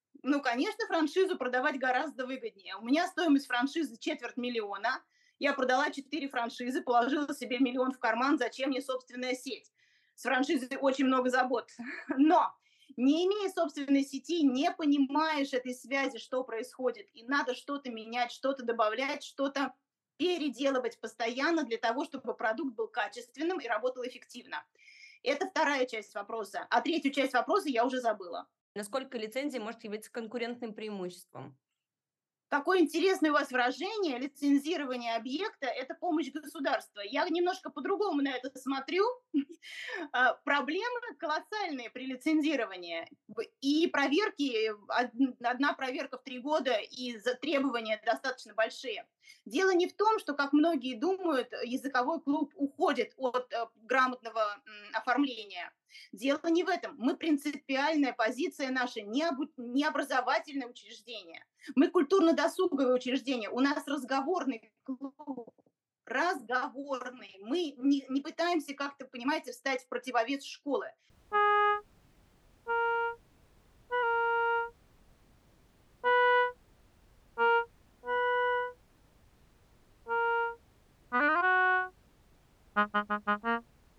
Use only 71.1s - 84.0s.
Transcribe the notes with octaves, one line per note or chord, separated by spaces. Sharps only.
G#4
A#4
B4
A#4
B4
A#4
B4
A#4
B3
D4
D#4
F4
F#4
G#3
G#3
G#3
G#3
A#3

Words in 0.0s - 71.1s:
Ну, конечно, франшизу продавать гораздо выгоднее. У меня стоимость франшизы четверть миллиона. Я продала четыре франшизы, положила себе миллион в карман. Зачем мне собственная сеть? С франшизой очень много забот. Но не имея собственной сети, не понимаешь этой связи, что происходит, и надо что-то менять, что-то добавлять, что-то переделывать постоянно для того, чтобы продукт был качественным и работал эффективно. Это вторая часть вопроса. А третью часть вопроса я уже забыла насколько лицензия может явиться конкурентным преимуществом. Какое интересное у вас выражение, лицензирование объекта– это помощь государства. Я немножко по-другому на это смотрю. А, проблемы колоссальные при лицензировании. И проверки, одна проверка в три года, и требования достаточно большие. Дело не в том, что, как многие думают, языковой клуб уходит от э, грамотного оформления. Дело не в этом. Мы принципиальная позиция наша, не, обу- не образовательное учреждение. Мы культурно-досуговое учреждение. У нас разговорный клуб разговорный. Мы не, не пытаемся как-то, понимаете, встать в противовес школы.